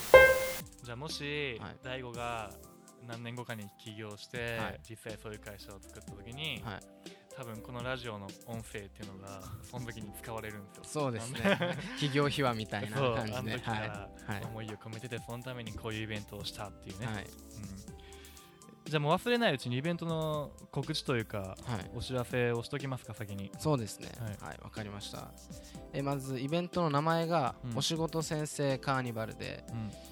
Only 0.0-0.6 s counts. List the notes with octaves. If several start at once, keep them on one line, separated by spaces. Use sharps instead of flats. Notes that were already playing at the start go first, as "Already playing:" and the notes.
C5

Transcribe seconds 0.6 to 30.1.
じゃあもし、はい、大悟が何年後かに起業して、はい、実際そういう会社を作った時に、はい、多分このラジオの音声っていうのがその時に使われるんですよ。そうですね。企業秘話みたいな感じで。思いを込めててそのためにこういうイベントをしたっていうね、はい。うん、じゃあもう忘れないうちにイベントの告知というか、はい、お知らせをしときますか先に。そうですね。はい。わ、はい、かりました。えまずイベントの名前が、うん、お仕事先生カーニバルで、うん、